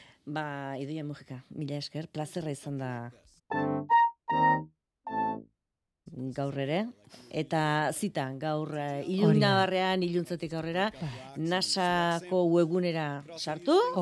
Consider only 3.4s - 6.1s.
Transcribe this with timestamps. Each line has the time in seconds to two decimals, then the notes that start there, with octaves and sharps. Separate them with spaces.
3.51 G2 D3 A3 C4 A5
3.90 A#5
4.29 D#2 D#3 G3 C4 A#5
5.08 A1 A2 A3 C4 A5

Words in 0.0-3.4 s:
Ba, iduia mugika, mila esker, plazerra izan da